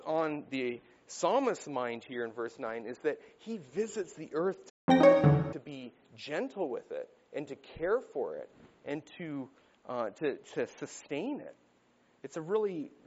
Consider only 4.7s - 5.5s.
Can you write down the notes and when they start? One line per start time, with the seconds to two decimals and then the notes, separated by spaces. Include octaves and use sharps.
4.88 F2 C4 G5 A#6
5.00 D#4 C#5
5.24 E2 D3